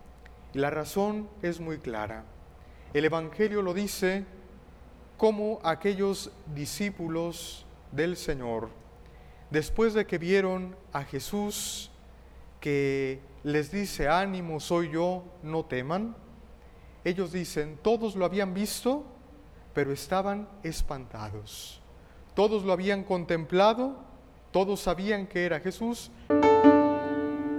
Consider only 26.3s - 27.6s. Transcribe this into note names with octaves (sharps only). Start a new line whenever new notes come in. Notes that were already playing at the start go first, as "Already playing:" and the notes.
Already playing: D4 A4
A4
D4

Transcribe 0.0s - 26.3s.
la razón es muy clara. El Evangelio lo dice como aquellos discípulos del Señor, después de que vieron a Jesús que les dice, ánimo, soy yo, no teman. Ellos dicen, todos lo habían visto, pero estaban espantados. Todos lo habían contemplado, todos sabían que era Jesús,